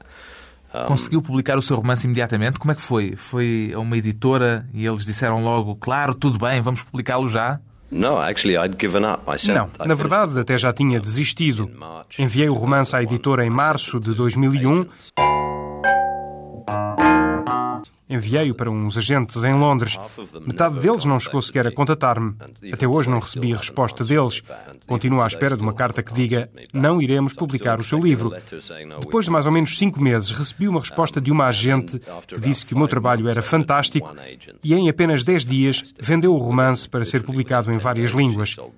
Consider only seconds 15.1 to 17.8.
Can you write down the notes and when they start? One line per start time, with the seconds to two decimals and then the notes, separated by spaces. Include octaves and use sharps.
15.17 D2 E5 F5 G#5 B5
15.84 C#5 G5
16.68 G#2
16.98 D#2 F3 A#3 D#4 A5
17.47 B2